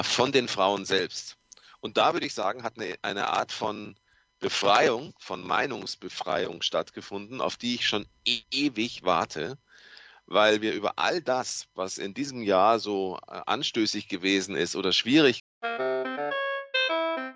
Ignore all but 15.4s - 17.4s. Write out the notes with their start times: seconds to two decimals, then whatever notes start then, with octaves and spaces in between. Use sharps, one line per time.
15.63 A#3
15.78 C3
16.05 C4
16.17 D3
16.31 C#5
16.74 C5
16.89 E4
17.17 C4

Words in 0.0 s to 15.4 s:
von den Frauen selbst. Und da würde ich sagen, hat eine, eine Art von Befreiung, von Meinungsbefreiung stattgefunden, auf die ich schon ewig warte, weil wir über all das, was in diesem Jahr so äh, anstößig gewesen ist oder schwierig